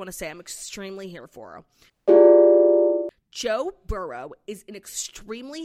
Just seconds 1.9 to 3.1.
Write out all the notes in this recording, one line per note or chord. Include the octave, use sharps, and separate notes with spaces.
E4 F4 G4 G#4 D5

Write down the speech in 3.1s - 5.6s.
Joe Burrow is an extremely